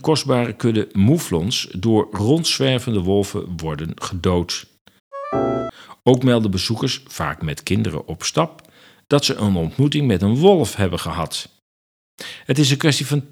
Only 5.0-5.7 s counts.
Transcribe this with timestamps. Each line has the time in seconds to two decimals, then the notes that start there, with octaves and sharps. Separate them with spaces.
5.13 C#5
5.23 D5
5.32 C#2 B2 A3 C#4 G4 E5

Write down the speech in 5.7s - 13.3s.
Ook melden bezoekers, vaak met kinderen op stap, dat ze een ontmoeting met een wolf hebben gehad. Het is een kwestie van